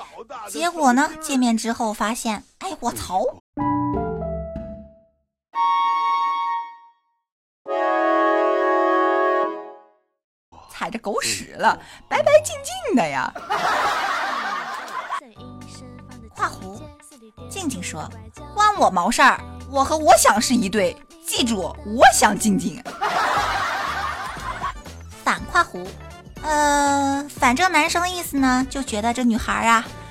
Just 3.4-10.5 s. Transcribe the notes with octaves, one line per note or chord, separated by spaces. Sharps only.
F#2 B2 D4 G#5 B5
C#2 E3 G4 A4 F5
E5
C#2
A#5 C#6
E4 F#4 G#4 C#5 D#5